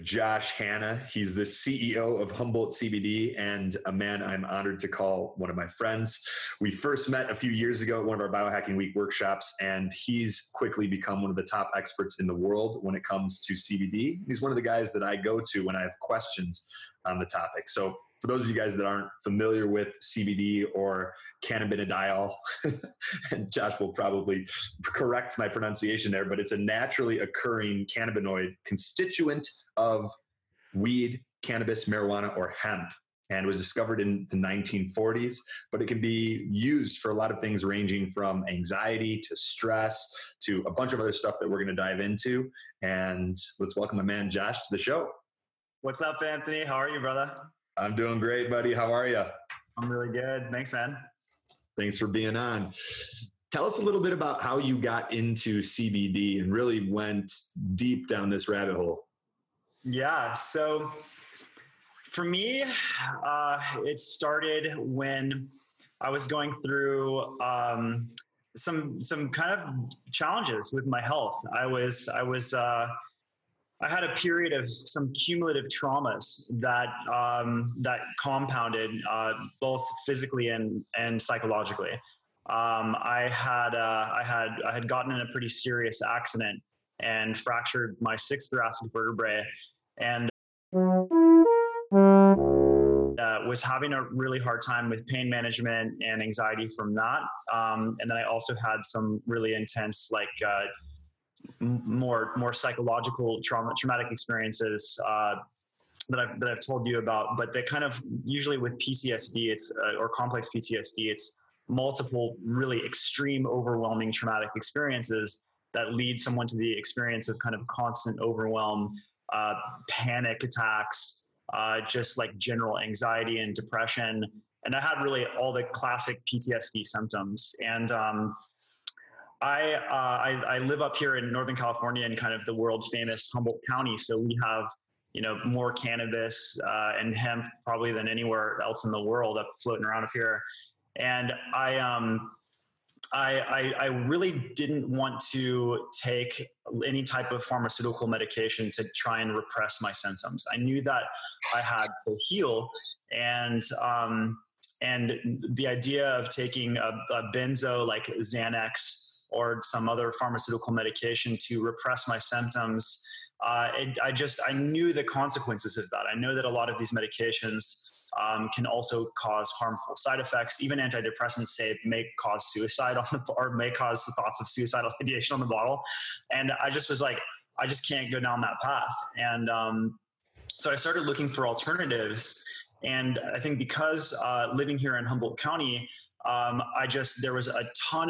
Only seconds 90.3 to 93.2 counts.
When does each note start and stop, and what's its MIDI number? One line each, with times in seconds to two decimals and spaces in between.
90.73 90.98 54
91.11 91.44 64
91.45 91.77 70
91.92 92.35 55
92.35 93.12 37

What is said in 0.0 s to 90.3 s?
Josh Hanna. He's the CEO of Humboldt CBD and a man I'm honored to call one of my friends. We first met a few years ago at one of our Biohacking Week workshops, and he's quickly become one of the top experts in the world when it comes to CBD. He's one of the guys that I go to when I have questions on the topic. So for those of you guys that aren't familiar with CBD or cannabidiol, Josh will probably correct my pronunciation there, but it's a naturally occurring cannabinoid constituent of weed, cannabis, marijuana, or hemp. And was discovered in the 1940s, but it can be used for a lot of things ranging from anxiety to stress to a bunch of other stuff that we're going to dive into. And let's welcome my man Josh to the show. What's up, Anthony? How are you, brother? I'm doing great, buddy. How are you? I'm really good. Thanks, man. Thanks for being on. Tell us a little bit about how you got into CBD and really went deep down this rabbit hole. Yeah. So for me, uh, it started when I was going through um, some some kind of challenges with my health. I was I was uh, I had a period of some cumulative traumas that um, that compounded uh, both physically and and psychologically. Um, I had uh, I had I had gotten in a pretty serious accident and fractured my sixth thoracic vertebrae and